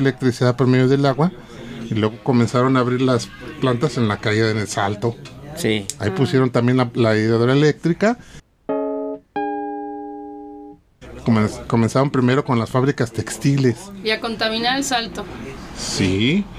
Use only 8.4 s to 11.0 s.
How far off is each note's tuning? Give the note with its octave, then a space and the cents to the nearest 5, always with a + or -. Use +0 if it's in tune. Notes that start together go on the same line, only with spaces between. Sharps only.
C#4 +0 A4 -45 D#5 +10
D4 +0 G#4 +0 G#5 -40